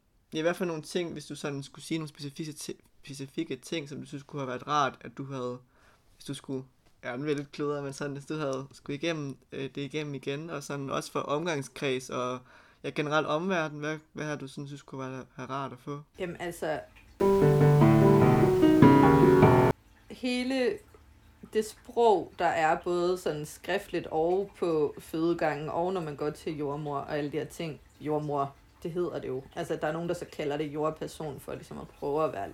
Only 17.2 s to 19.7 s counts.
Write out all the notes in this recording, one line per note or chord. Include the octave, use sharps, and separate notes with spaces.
G3
D3
D3
A2
G3
B1
F#3
D#4
C#3
D#2
F#3
E1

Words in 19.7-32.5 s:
hele det sprog, der er både sådan skriftligt og på fødegangen, og når man går til jordmor og alle de her ting. Jordmor, det hedder det jo. Altså, der er nogen, der så kalder det jordperson, for ligesom at prøve at være